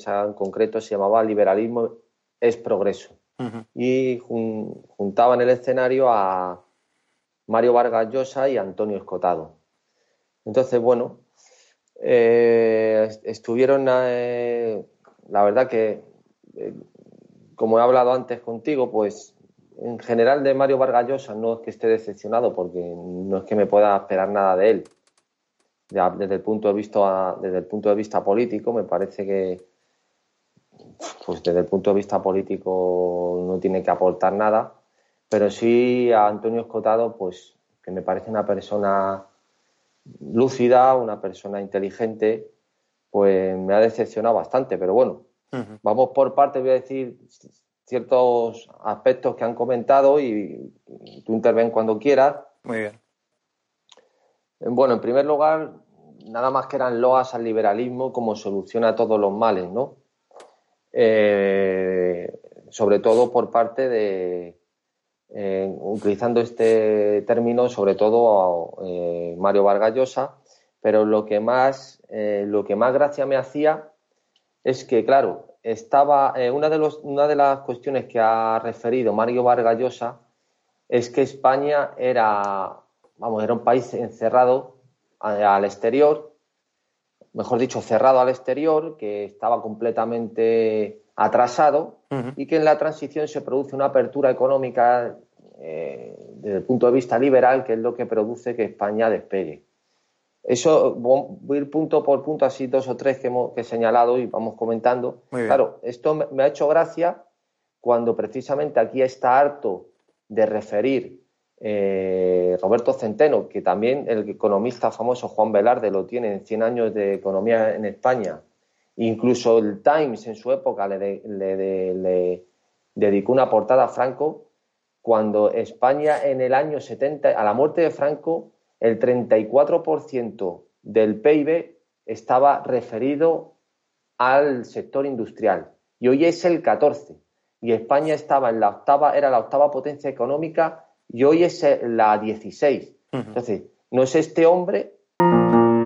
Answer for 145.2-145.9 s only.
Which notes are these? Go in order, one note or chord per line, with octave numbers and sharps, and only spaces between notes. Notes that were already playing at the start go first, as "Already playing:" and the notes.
Already playing: F3 A#5
A#2
A#2